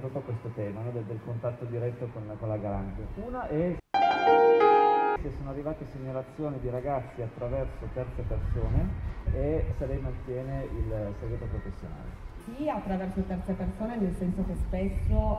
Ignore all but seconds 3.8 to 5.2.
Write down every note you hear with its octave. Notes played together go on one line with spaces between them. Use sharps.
G5
F5
G5
A#4
G#4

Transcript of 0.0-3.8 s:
proprio a questo tema, no? del, del, contatto diretto con, con, la garante. Una è